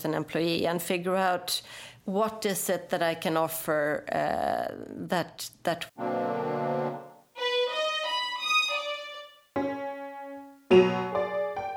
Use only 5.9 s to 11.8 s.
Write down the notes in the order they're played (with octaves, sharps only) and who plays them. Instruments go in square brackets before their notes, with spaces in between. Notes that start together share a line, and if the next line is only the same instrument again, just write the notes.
[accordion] B2 D3 F#3 A#3 C4 D4
[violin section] B4
D#5
B5
D#6
D5
[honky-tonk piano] C#4
B2 F#3 D#7 F7
G#4 D5
G5